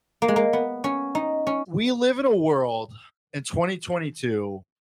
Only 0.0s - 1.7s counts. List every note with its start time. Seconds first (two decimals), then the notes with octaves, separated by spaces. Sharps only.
0.22 A#3
0.28 G#3
0.36 A#3
0.53 B3
0.84 C#4
1.15 D#4
1.47 C#4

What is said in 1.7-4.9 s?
we live in a world in 2022